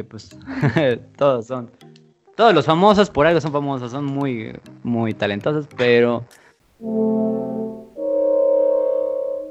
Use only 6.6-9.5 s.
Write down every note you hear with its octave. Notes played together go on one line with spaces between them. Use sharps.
C3 F#3 A3
D#4 A#4 C5 C#5